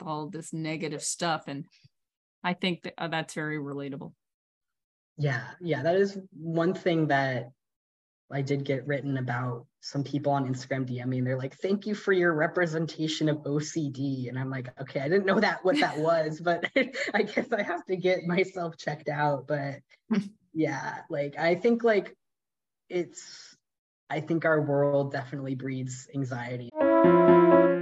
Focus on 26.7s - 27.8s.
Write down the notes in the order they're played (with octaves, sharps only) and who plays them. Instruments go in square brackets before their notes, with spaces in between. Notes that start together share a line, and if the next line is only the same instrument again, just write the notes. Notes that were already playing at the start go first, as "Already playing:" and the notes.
[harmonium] D#4
[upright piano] C#4 [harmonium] E4
[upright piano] F3
F3
C#4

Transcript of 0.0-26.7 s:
all this negative stuff. And I think that uh, that's very relatable. Yeah, yeah, that is one thing that I did get written about some people on Instagram DMing. They're like, "Thank you for your representation of OCD," and I'm like, "Okay, I didn't know that what that was, but I guess I have to get myself checked out." But yeah, like I think like it's, I think our world definitely breeds anxiety